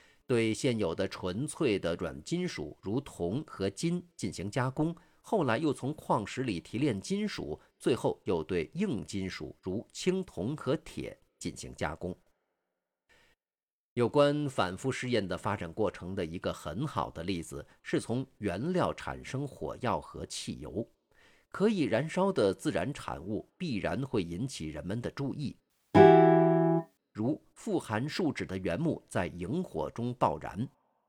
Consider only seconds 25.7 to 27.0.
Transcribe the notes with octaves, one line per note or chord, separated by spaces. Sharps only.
E3 E4 F#4 G4